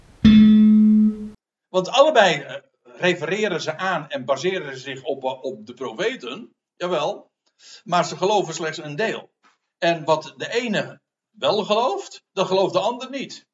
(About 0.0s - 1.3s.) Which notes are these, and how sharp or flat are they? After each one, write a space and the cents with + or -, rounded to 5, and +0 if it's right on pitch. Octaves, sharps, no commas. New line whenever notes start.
A3 -45